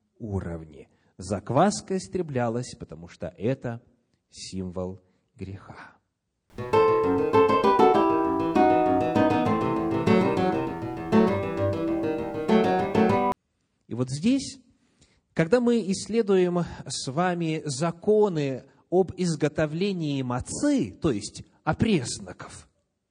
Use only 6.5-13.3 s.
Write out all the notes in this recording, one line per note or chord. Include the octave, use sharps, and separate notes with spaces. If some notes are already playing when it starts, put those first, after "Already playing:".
B2
E2 A4 C5
B2
F#2
D#3
F#2 A4 C5
D#3 A4 C5
D#2 G4 B4
D#3 F#4 A4
D#2 E4 G4
D#3
F#2
E3
F#2 D#4 F#4
E3
F#2
E3
F#2 B3 D#4
E3 B3 D#4
E2 A3 C4
C3 E3
E2
C3 E3
E2 F#3 A3
C3 D#3 G3
E2 F#3
C3 D#3
E2
B2
E2
B2 F#3 A3
G2 G3
E3
G2
E3
D#2
D#3
D#2
D#3
D#2 F#3 A3
D#3 F#3
D#2 G3
D#3 F#3 A3
G3 B3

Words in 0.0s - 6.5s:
уровне. Закваска истреблялась, потому что это символ греха.